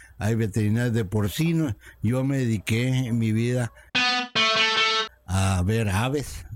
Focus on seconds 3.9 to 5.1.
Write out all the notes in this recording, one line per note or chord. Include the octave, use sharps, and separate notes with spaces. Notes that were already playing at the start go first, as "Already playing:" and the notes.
B3
A3
A3
A3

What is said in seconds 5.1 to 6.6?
a ver aves.